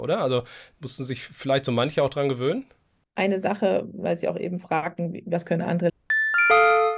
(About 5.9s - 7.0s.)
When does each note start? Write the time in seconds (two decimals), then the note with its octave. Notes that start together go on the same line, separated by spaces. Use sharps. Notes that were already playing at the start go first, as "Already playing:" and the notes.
6.10 A6
6.34 F6 D7
6.50 A4 F5 D#6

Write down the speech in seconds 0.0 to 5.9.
oder? Also mussten sich vielleicht so manche auch dran gewöhnen? Eine Sache, weil Sie auch eben fragten, was können andere